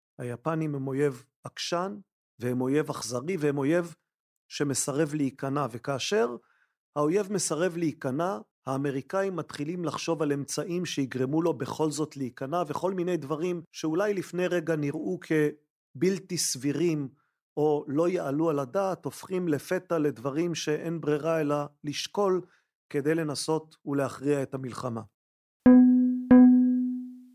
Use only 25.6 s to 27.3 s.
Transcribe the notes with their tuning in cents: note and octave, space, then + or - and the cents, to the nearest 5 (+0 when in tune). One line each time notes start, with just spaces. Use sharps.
B3 +25
B3 +25